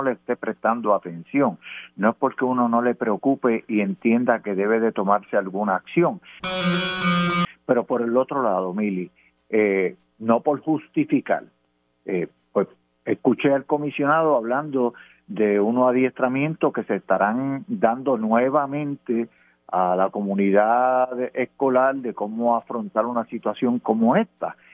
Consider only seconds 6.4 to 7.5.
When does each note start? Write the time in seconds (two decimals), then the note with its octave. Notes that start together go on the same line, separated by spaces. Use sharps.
6.44 F#3
6.60 F3
6.73 F#3
7.01 F3
7.30 F3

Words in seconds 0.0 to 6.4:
le esté prestando atención, no es porque uno no le preocupe y entienda que debe de tomarse alguna acción,